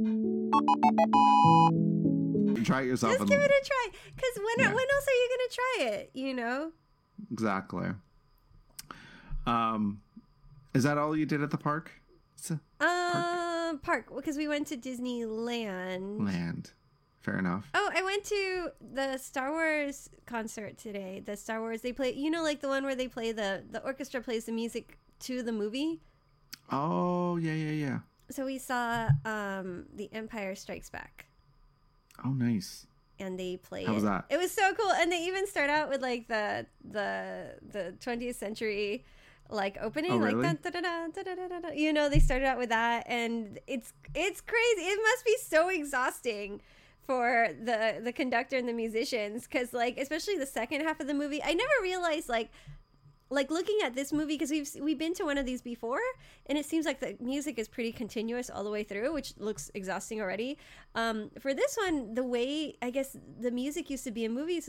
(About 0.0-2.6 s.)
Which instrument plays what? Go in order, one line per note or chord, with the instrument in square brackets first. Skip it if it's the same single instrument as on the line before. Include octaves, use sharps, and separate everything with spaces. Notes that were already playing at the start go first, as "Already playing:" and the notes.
Already playing: [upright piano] A3
F#4
[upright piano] D4 [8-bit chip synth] A5 C#6
[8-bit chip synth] G#5 B5
[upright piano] A3 [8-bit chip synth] F#5 A5
[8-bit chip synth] E5 G#5
[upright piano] C#4 [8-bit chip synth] G#5 B5
[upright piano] E3
G#3
C#4
G#3